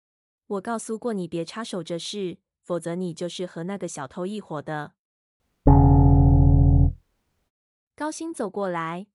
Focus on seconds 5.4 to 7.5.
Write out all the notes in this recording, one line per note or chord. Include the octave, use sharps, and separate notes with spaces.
E1 C#3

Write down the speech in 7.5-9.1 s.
高星走过来。